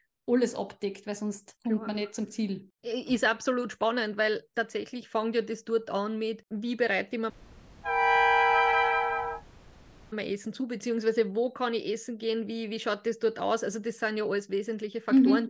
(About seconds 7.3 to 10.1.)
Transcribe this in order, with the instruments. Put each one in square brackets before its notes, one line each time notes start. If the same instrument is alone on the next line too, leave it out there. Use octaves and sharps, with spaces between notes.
[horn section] A#4 E5 G5 G#5 B5